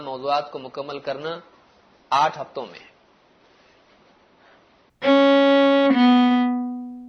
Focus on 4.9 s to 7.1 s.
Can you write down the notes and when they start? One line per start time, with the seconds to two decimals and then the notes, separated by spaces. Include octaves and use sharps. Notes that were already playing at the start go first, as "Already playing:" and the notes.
5.03 C#4
5.94 B3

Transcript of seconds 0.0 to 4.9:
मौजूद को मुकम्मल करना आठ हफ्तों में